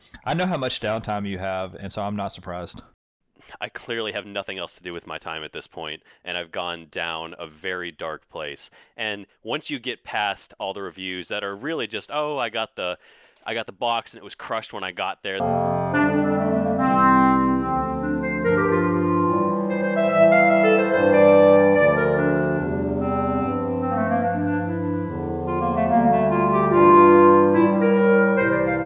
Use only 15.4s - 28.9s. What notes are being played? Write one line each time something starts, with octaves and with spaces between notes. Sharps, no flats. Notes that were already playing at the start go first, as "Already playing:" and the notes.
Already playing: F2 C3 F3 A#3
F2 D3 G3 D4
D4
C4
A3
A3
A#3
C2 C3 E3 G3 C4
D2 D3 F3 C4
C4
D4
C5
G2 F3 A#4
G4
F4
F4
A2 E3 G3
C5
C5
E5
A2 E3 G3 E5
F5
E5
A4
C5
G2 E3 G3 C5
D5
D2 D3 F3 D5
A#4
D4
E2 C3 G3
C4
G2 F3
C4
A#3
A3
A#3
G2 F3 D4
D4
E4
E2 D3 F3
F4
A#3
A3
D2 D3 G3 A#3
A3
F4
G4
G2 E3 G3 F4
A2 G3 E4
A#4
C2 C3 E3 G3 C5
D5
F5